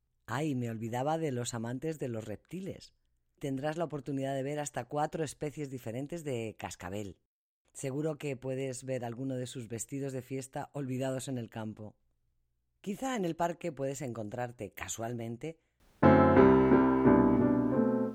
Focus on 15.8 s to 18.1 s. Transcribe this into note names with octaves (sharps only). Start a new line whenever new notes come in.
F#2 D3 A3 C4 E4
C2 C3 G3
C2 C3 G3
C2 B2 G3 D4
C2 B2 G3 D4
B2 A3 C4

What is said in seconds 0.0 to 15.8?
Ay, me olvidaba de los amantes de los reptiles. Tendrás la oportunidad de ver hasta cuatro especies diferentes de cascabel. Seguro que puedes ver alguno de sus vestidos de fiesta olvidados en el campo. Quizá en el parque puedes encontrarte casualmente